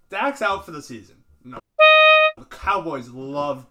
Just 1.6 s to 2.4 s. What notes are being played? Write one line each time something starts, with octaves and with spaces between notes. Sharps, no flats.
D#5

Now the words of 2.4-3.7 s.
the Cowboys love